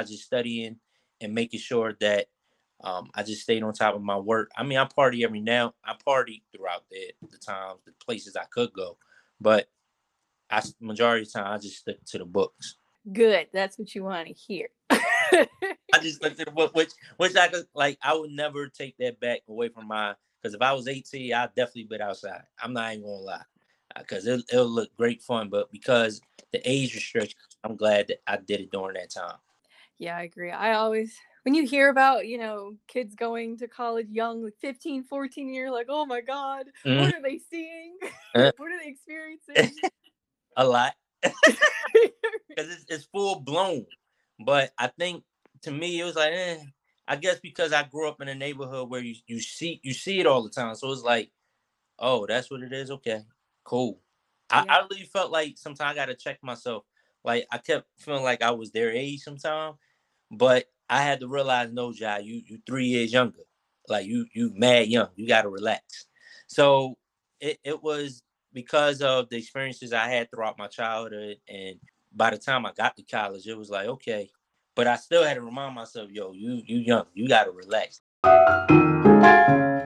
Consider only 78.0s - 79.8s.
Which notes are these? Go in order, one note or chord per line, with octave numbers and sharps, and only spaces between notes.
E5 F#5 D#6
F6
F2 D#3 E6 D#7
C#3 G#3 D#4 G#4 A4
F5 G#5 C6 G#6 A6 D7
C#3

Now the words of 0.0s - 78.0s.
just studying and making sure that Um, I just stayed on top of my work. I mean, I party every now. I party throughout the the times, the places I could go, but I majority of the time I just stick to the books. Good. That's what you want to hear. I just looked at the book, which which I could like. I would never take that back away from my. Because if I was 18, I'd definitely been outside. I'm not even gonna lie, because uh, it, it'll look great fun. But because the age restriction, I'm glad that I did it during that time. Yeah, I agree. I always when you hear about you know kids going to college young like 15 14 you're like oh my god mm-hmm. what are they seeing uh, what are they experiencing a lot because it's, it's, full blown but i think to me it was like eh. i guess because i grew up in a neighborhood where you, you see you see it all the time so it's like oh that's what it is okay cool yeah. I, I really felt like sometimes i gotta check myself like i kept feeling like i was their age sometimes but I had to realize, no, Jai, you you three years younger. Like you you mad young. You gotta relax. So it, it was because of the experiences I had throughout my childhood. And by the time I got to college, it was like, okay. But I still had to remind myself, yo, you you young, you gotta relax.